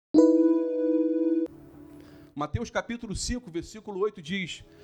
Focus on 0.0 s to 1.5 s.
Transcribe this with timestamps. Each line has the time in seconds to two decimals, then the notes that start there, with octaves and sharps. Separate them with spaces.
0.14 D#4 E4 B4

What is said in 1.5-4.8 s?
Mateus capítulo 5, versículo 8 diz: